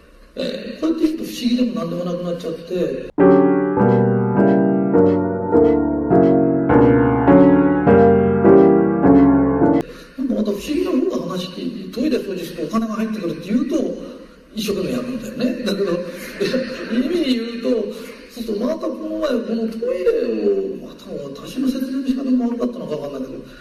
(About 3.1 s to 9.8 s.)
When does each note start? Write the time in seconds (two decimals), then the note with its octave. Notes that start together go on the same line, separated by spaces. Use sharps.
3.18 D3 F#3 C#4 G4
3.77 B2 G3 A#3
4.35 C#3 G3 A#3 E4
4.93 G2 F#3 A#3 D4 A#4
5.52 D2 D3 A#3 E4 A#4
6.10 C#3 F#3 A#3 E4
6.69 C#2 B2 A#3 D4
7.28 D3 F#3 C#4
7.86 F#2 C#3 G3 A#3
8.44 E3 G3 A#3 C#4 G4
9.03 D2 C#3 F#3 C#4
9.61 C#3 E3 A#3 D4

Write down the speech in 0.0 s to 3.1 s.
えー、こうやって言うと不思議でも何でもなくなっちゃって